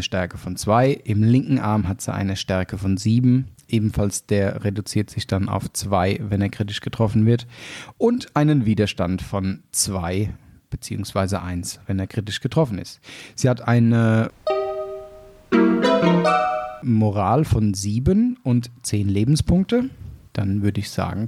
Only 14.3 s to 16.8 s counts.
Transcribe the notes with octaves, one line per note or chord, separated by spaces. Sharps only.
G4 D#5
F#3 G3 A#3 E4
G#3 C4 B4 E5
F3 D#4 A#4
D#5 F#5 D6 E6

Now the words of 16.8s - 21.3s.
Moral von 7 und 10 Lebenspunkte. Dann würde ich sagen,